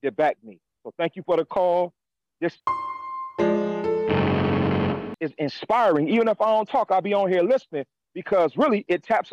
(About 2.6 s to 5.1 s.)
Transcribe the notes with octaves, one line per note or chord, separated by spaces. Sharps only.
C6
F3 G#3 D5
A4
F#1 G#2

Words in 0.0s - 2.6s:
that back me. So thank you for the call. This